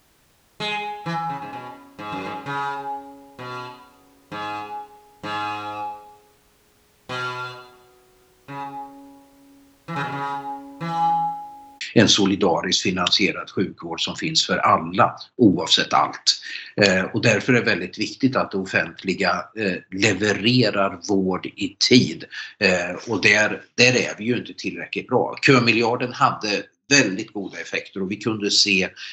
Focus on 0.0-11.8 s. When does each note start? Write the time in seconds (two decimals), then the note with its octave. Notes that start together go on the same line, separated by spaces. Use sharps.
0.60 G#3
1.06 E3
1.30 C#3
1.42 G#2
1.53 B2
1.99 G#2
2.12 F#2
2.26 G#2
2.46 C#3
3.39 B2
4.32 G#2
5.23 G#2
7.09 B2
8.48 C#3
9.88 E3
9.96 C#3
10.04 B2
10.12 C#3
10.81 E3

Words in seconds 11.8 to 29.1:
en solidariskt finansierad sjukvård som finns för alla oavsett allt. Eh, och därför är det väldigt viktigt att det offentliga eh, levererar vård i tid. Eh, och där, där är vi ju inte tillräckligt bra. Kömiljarden hade väldigt goda effekter och vi kunde se